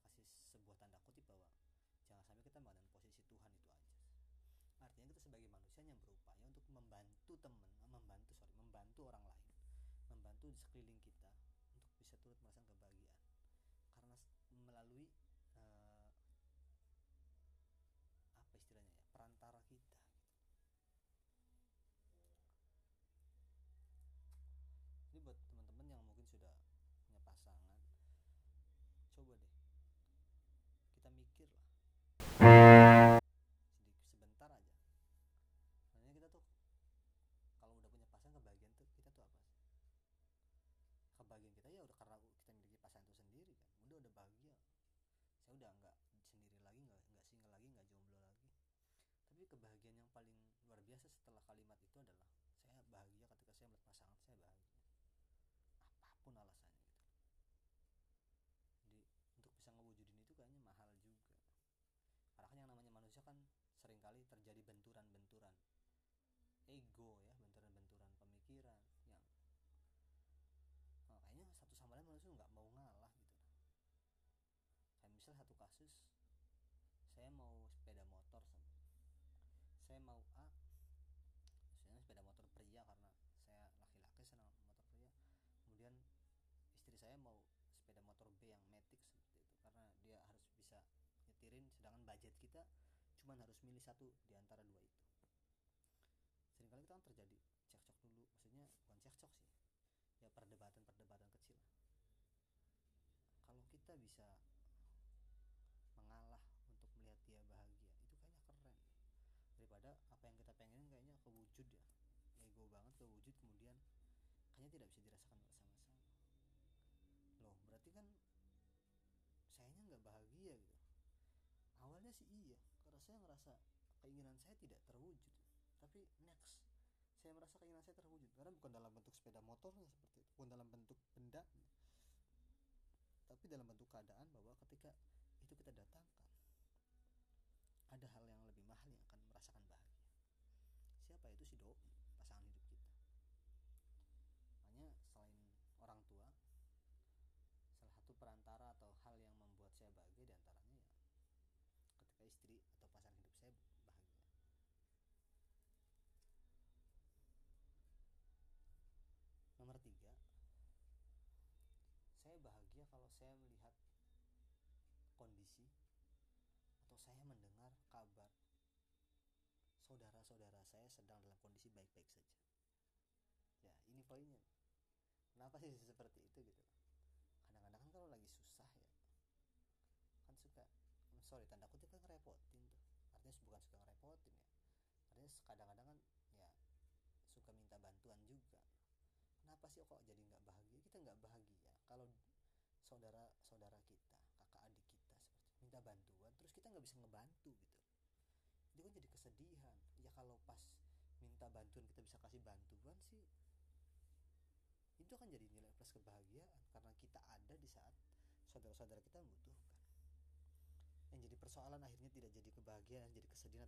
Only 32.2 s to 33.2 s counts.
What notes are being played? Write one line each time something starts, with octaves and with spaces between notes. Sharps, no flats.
A#2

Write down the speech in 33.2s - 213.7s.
Sedikit sebentar aja. Sebenarnya kita tuh kalau udah punya pasangan kebahagiaan tuh kita tuh apa sih? Kebahagiaan kita ya udah karena kita miliki pasangan itu sendiri kan. Udah udah bahagia. Saya udah nggak sendiri lagi nggak nggak single lagi nggak jomblo lagi. Tapi kebahagiaan yang paling luar biasa setelah kalimat itu adalah saya bahagia ketika saya melihat pasangan saya bahagia. Apa pun alasannya bisa ngewujudin itu kayaknya mahal juga. Karena kan yang namanya manusia kan sering kali terjadi benturan-benturan. Ego ya benturan-benturan pemikiran yang oh, kayaknya satu sama lain manusia nggak mau ngalah gitu. Kayak misal satu kasus saya mau sepeda motor saya mau A misalnya sepeda motor pria karena saya laki-laki senang motor pria. Kemudian istri saya mau sepeda motor B yang matic seperti itu. Karena dia harus bisa nyetirin sedangkan budget kita cuman harus milih satu di antara dua itu. Seringkali kita kan terjadi cekcok dulu. Maksudnya bukan cekcok sih ya perdebatan-perdebatan kecil. Kalau kita bisa mengalah untuk melihat dia bahagia itu kayaknya keren. Daripada apa yang kita pengen kayaknya kewujud ya. Ego banget kewujud kemudian kayaknya tidak bisa dirasakan bersama-sama loh berarti kan sayanya nggak bahagia gitu. Awalnya sih iya karena saya ngerasa keinginan saya tidak terwujud. Tapi next saya merasa keinginan saya terwujud. Karena bukan dalam bentuk sepeda motornya seperti itu bukan dalam bentuk benda. Tapi dalam bentuk keadaan bahwa ketika itu kita datangkan ada hal yang lebih mahal yang akan merasakan bahagia. Siapa? Itu si doi pasangan hidup kita. Makanya selain orang tua satu perantara atau hal yang membuat saya bahagia di antaranya ya ketika istri atau pasangan hidup saya bahagia. Nomor tiga saya bahagia kalau saya melihat kondisi atau saya mendengar kabar saudara-saudara saya sedang dalam kondisi baik-baik saja. Ya ini poinnya. Kenapa sih seperti itu gitu kadang-kadang kan kalau lagi susah ya kan suka sorry tanda kutip kan ngerepotin tuh. Artinya bukan suka ngerepotin ya. Artinya kadang-kadang kan ya suka minta bantuan juga. Kenapa sih kok jadi nggak bahagia? Kita nggak bahagia kalau saudara saudara kita kakak adik kita seperti minta bantuan terus kita nggak bisa ngebantu gitu. Itu kan jadi kesedihan. Ya kalau pas minta bantuan kita bisa kasih bantuan sih itu kan jadi nilai plus kebahagiaan karena kita ada di saat saudara-saudara kita membutuhkan. Yang jadi persoalan akhirnya tidak jadi kebahagiaan jadi kesedihan